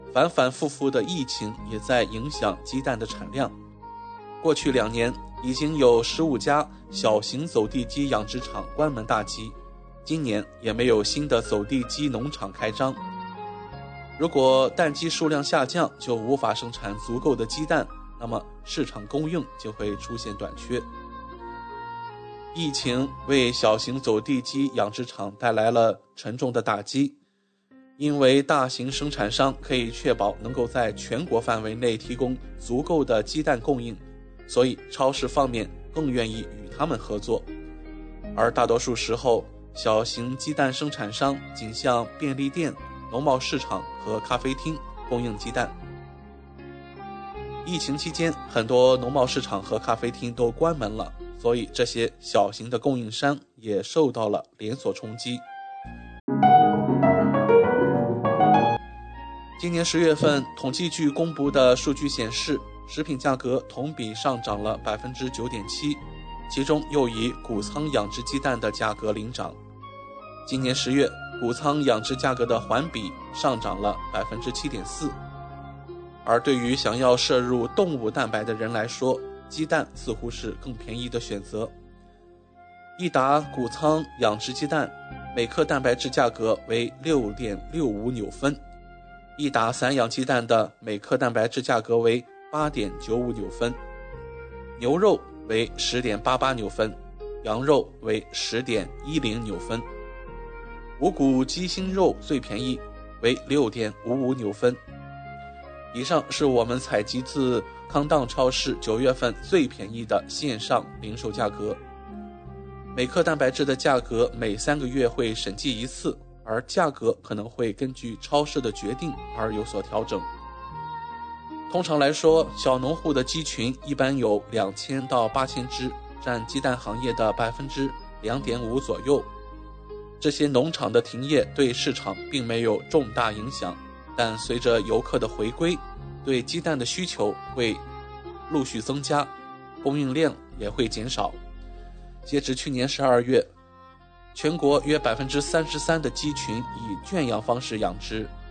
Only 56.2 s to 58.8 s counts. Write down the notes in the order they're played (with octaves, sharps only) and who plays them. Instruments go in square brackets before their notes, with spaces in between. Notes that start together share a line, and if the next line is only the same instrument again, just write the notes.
[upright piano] C#3 G#3
D#2 F#5
D#3 G#3
C#2
C#3 F#3
F#2 E5
C#3 G#3
G#2 C#5
F#3 A#4
E2 B4
C#3 F#3
A#2
F#3
D#2 C#5
D#3 G#3 F#5
A#2 G#5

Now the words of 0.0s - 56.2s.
反反复复的疫情也在影响鸡蛋的产量。过去两年，已经有十五家小型走地鸡养殖场关门大吉，今年也没有新的走地鸡农场开张。如果蛋鸡数量下降，就无法生产足够的鸡蛋，那么市场供应就会出现短缺。疫情为小型走地鸡养殖场带来了沉重的打击。因为大型生产商可以确保能够在全国范围内提供足够的鸡蛋供应，所以超市方面更愿意与他们合作。而大多数时候，小型鸡蛋生产商仅向便利店、农贸市场和咖啡厅供应鸡蛋。疫情期间，很多农贸市场和咖啡厅都关门了，所以这些小型的供应商也受到了连锁冲击。